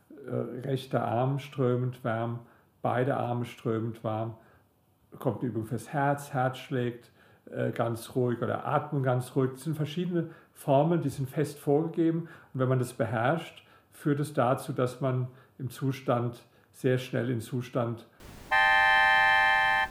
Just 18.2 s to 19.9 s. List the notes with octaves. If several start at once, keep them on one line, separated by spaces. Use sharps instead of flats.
D#5 G5 A5 C6